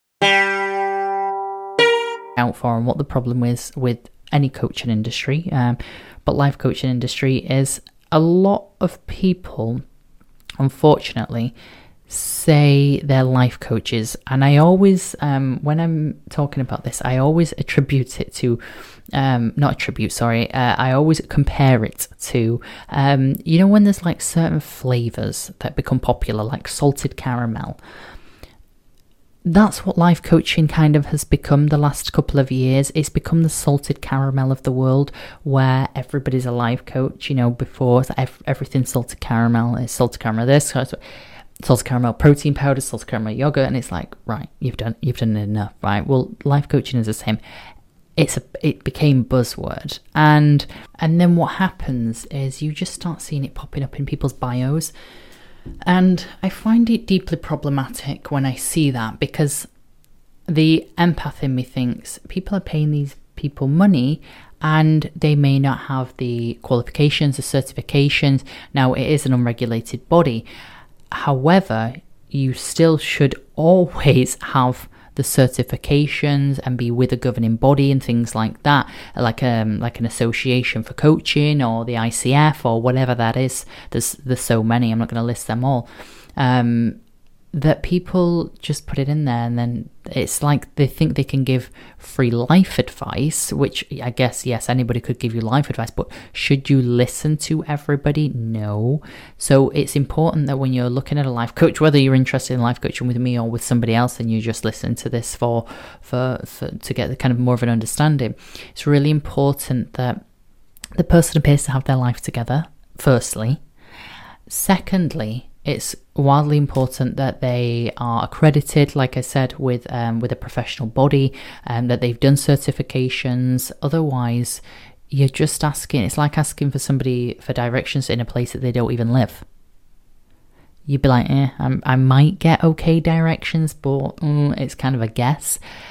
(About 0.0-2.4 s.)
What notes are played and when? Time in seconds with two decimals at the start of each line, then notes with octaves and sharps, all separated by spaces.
0.22 G3
1.79 A#4